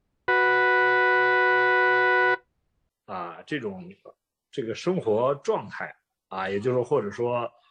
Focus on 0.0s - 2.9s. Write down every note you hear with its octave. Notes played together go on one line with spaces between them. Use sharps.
F#4 B4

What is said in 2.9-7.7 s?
啊，这种这个生活状态啊，也就是或者说